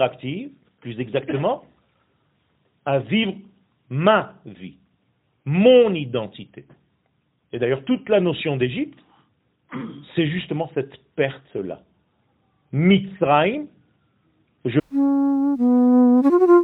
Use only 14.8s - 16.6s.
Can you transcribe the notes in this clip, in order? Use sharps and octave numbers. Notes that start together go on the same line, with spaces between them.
C#4
B3
C#4
F4
F#4
F4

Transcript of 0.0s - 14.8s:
actif, plus exactement, à vivre ma vie, mon identité. Et d'ailleurs, toute la notion d'Égypte, c'est justement cette perte-là. Mitzrayim, je